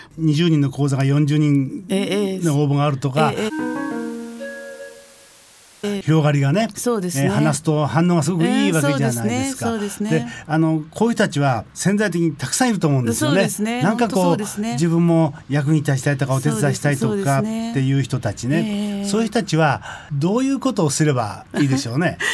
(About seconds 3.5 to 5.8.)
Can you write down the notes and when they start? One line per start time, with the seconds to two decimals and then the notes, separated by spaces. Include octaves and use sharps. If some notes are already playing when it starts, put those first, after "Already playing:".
Already playing: D#4
3.59 B3
3.76 C#4
3.91 A#3
4.39 C#5
4.78 C#5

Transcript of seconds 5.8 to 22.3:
広がりがねそうですね、話すと反応がすごくいいわけじゃないですか。であのこういう人たちは潜在的にたくさんいると思うんですよね。ね。なんかこう、ね、自分も役に立ちたいとかお手伝いしたいとかっていう人たちね、そういう人たちはどういうことをすればいいでしょうね。